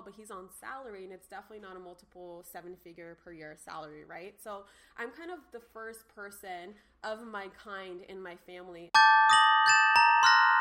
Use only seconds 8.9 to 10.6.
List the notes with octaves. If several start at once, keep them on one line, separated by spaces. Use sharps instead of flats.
A5 D6 G6 A6
D#6 A#6 F#7
G6 A6 E7
A#5
C6 F6 F#6 A#6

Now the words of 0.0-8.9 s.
but he's on salary, and it's definitely not a multiple seven figure per year salary, right? So I'm kind of the first person of my kind in my family,